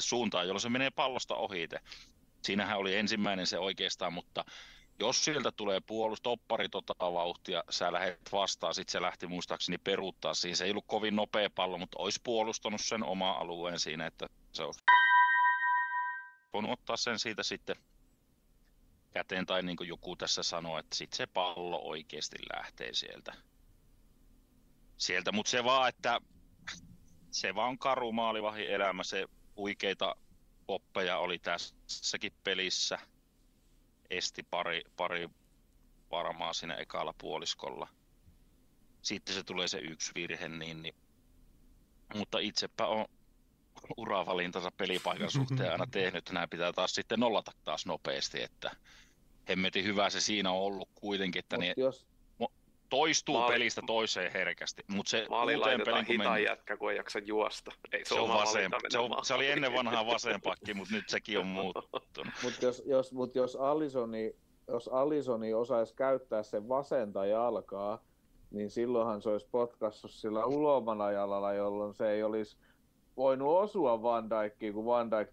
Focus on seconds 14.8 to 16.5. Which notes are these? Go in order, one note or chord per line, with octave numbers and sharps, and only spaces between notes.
B5 G6 A#6